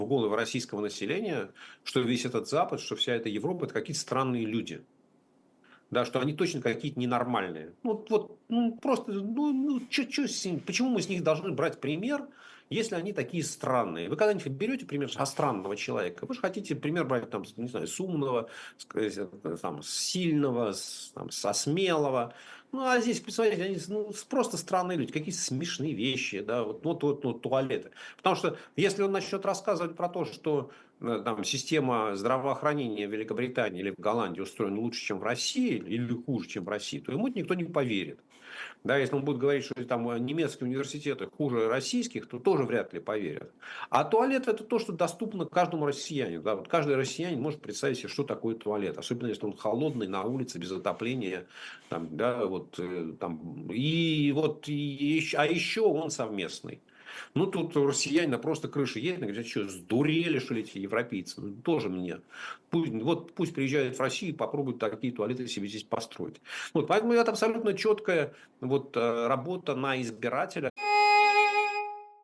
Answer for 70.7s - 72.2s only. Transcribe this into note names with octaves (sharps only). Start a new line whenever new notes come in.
G#4 D#7